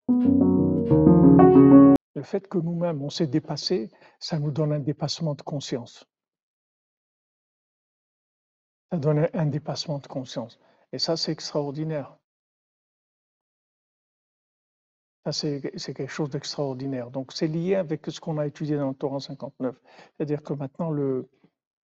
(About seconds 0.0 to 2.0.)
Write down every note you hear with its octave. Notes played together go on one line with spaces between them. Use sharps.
B3
F#2
F#3
D#3
A#3
D#2
F3
C#3
F#4
C#3
C#4